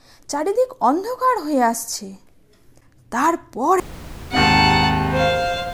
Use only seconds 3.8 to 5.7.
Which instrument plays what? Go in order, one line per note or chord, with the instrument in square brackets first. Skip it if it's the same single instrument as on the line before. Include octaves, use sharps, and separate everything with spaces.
[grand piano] D#2 G#2 C3 [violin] F#5 A5
[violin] C5 F5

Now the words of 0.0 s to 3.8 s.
চারিদিক অন্ধকার হয়ে আসছে। তারপর